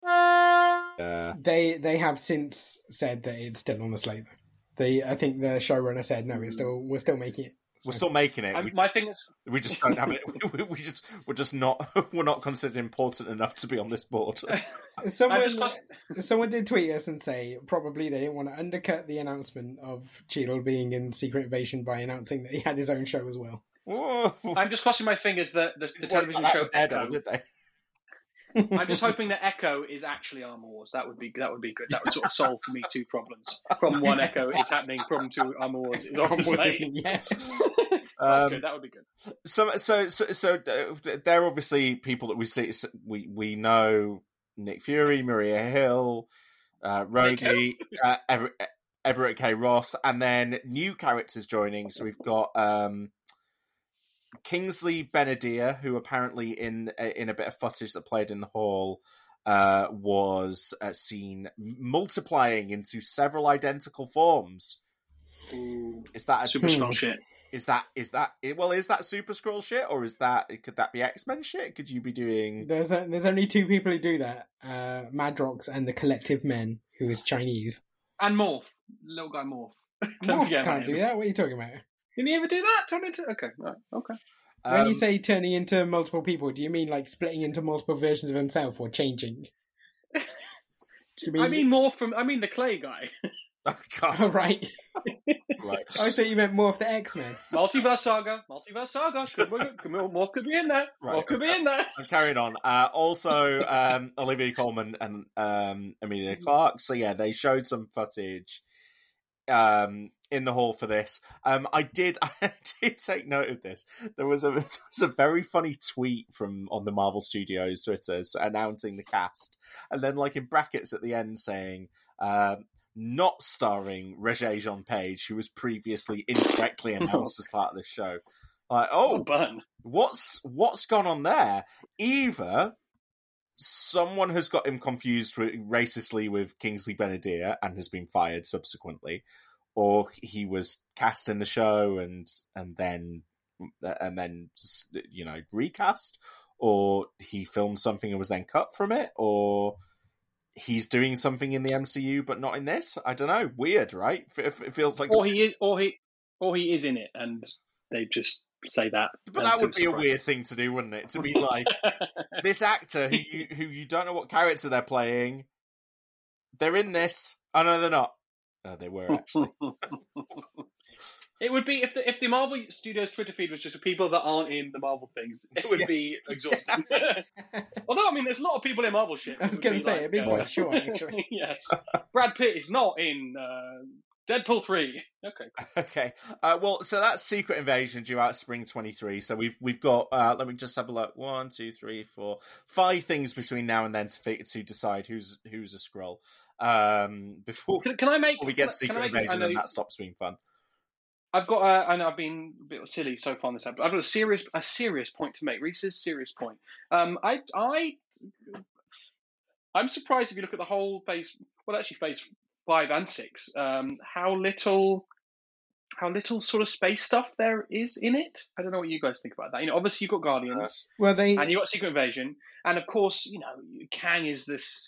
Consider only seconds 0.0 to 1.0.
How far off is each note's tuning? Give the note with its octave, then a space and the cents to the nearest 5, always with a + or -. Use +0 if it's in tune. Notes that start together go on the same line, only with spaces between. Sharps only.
F4 +5